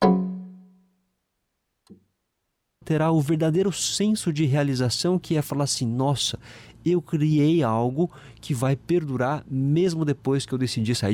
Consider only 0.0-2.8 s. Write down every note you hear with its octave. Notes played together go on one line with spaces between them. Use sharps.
C#2 F3 F#3 B3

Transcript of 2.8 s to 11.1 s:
terá o verdadeiro senso de realização que é falar assim: nossa, eu criei algo que vai perdurar mesmo depois que eu decidi sair